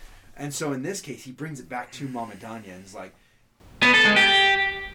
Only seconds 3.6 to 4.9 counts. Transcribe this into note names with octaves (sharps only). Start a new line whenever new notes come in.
B3
A4
G#3
G4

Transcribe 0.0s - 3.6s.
And so in this case, he brings it back to Mama Donya and is like,